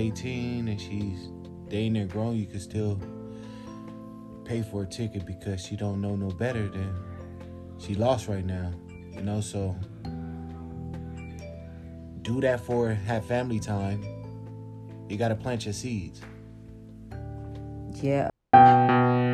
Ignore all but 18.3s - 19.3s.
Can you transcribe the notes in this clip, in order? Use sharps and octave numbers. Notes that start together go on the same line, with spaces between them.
B2 G5
B2